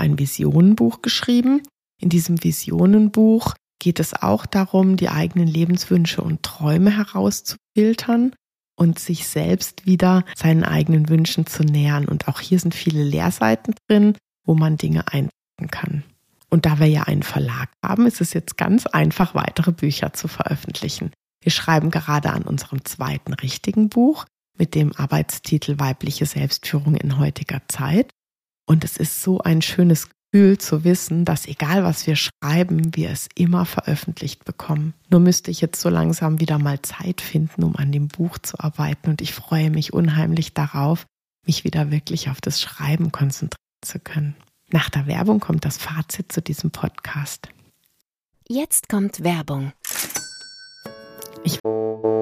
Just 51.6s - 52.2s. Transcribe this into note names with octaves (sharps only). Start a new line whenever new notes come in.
A2
A2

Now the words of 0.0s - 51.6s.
ein Visionenbuch geschrieben. In diesem Visionenbuch geht es auch darum, die eigenen Lebenswünsche und Träume herauszufiltern und sich selbst wieder seinen eigenen Wünschen zu nähern. Und auch hier sind viele Lehrseiten drin, wo man Dinge eintragen kann. Und da wir ja einen Verlag haben, ist es jetzt ganz einfach, weitere Bücher zu veröffentlichen. Wir schreiben gerade an unserem zweiten richtigen Buch mit dem Arbeitstitel Weibliche Selbstführung in heutiger Zeit. Und es ist so ein schönes Gefühl zu wissen, dass egal was wir schreiben, wir es immer veröffentlicht bekommen. Nur müsste ich jetzt so langsam wieder mal Zeit finden, um an dem Buch zu arbeiten und ich freue mich unheimlich darauf, mich wieder wirklich auf das Schreiben konzentrieren zu können. Nach der Werbung kommt das Fazit zu diesem Podcast. Jetzt kommt Werbung. Ich